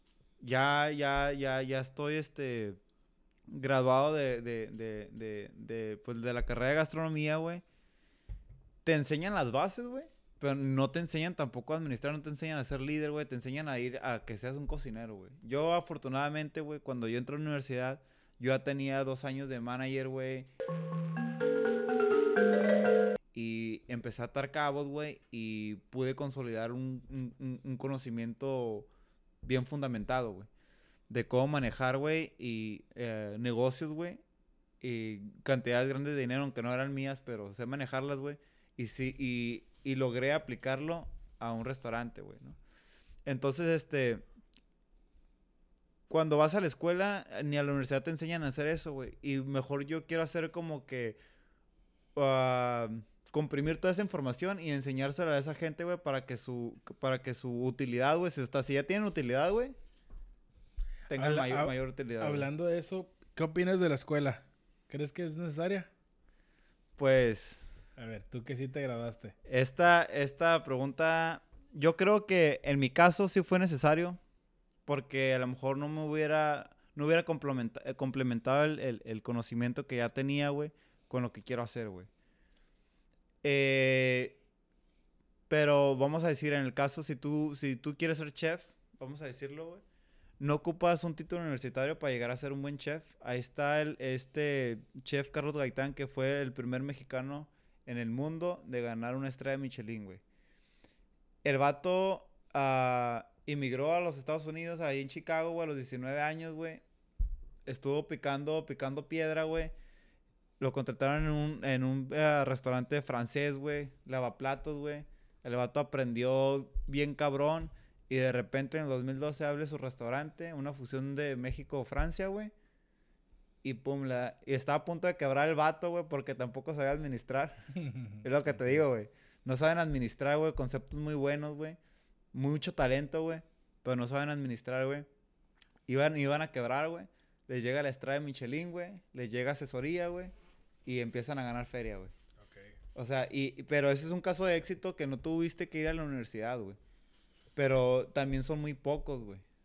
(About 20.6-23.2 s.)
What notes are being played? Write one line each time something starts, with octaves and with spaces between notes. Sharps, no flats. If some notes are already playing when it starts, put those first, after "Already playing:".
Already playing: A#4 C5
E3
E3
A#3
C#4 A4 B4
A4
A#3 G#4 A#4
B3 A4
G#4
D4 G4 A4
G#3 A4 B4
C5 D5
G#3 D#5
C5 D5
G#3 A4 B4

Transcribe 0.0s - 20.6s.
Ya, ya, ya, ya estoy, este, graduado de, de, de, de, de, pues, de la carrera de gastronomía, güey. Te enseñan las bases, güey. Pero no te enseñan tampoco a administrar, no te enseñan a ser líder, güey. Te enseñan a ir a que seas un cocinero, güey. Yo, afortunadamente, güey, cuando yo entré a la universidad, yo ya tenía dos años de manager, güey.